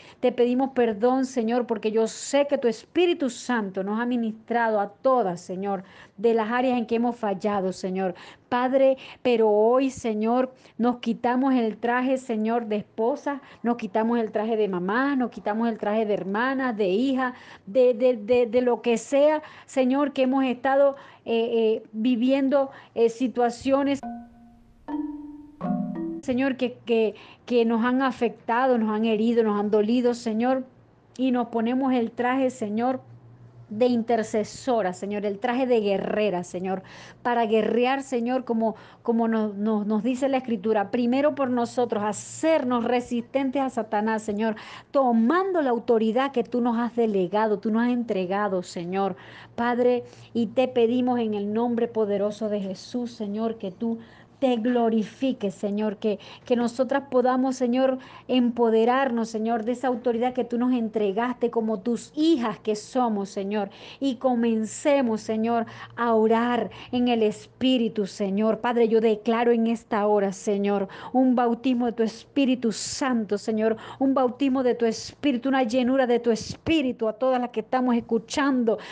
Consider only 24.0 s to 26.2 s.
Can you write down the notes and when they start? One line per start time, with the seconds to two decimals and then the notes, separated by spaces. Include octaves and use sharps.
24.03 A#3
24.88 D4 D#4
25.61 F3 G3 G#3 B3
25.95 E4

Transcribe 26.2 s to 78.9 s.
Señor, que, que, que nos han afectado, nos han herido, nos han dolido, Señor, y nos ponemos el traje, Señor de intercesora, Señor, el traje de guerrera, Señor, para guerrear, Señor, como, como nos, nos, dice la Escritura, primero por nosotros, hacernos resistentes a Satanás, Señor, tomando la autoridad que tú nos has delegado, tú nos has entregado, Señor. Padre, y te pedimos en el nombre poderoso de Jesús, Señor, que tú te glorifique, Señor, que, que nosotras podamos, Señor, empoderarnos, Señor, de esa autoridad que tú nos entregaste como tus hijas que somos, Señor, y comencemos, Señor, a orar en el Espíritu, Señor. Padre, yo declaro en esta hora, Señor, un bautismo de tu Espíritu Santo, Señor, un bautismo de tu Espíritu, una llenura de tu Espíritu a todas las que estamos escuchando,